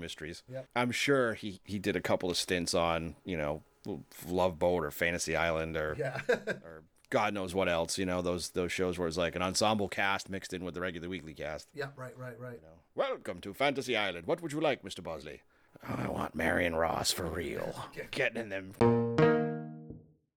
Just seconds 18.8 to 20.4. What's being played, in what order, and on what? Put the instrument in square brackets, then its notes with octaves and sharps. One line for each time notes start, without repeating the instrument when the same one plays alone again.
[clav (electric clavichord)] A#2
D#3 A#3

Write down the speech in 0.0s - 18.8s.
Mysteries, Yep. I'm sure he, he did a couple of stints on, you know, Love Boat or Fantasy Island or Yeah. or God knows what else. You know those those shows where it's like an ensemble cast mixed in with the regular weekly cast. Yeah, right, right, right. You know, Welcome to Fantasy Island. What would you like, Mister Bosley? Oh, I want Marion Ross for real. Getting in them.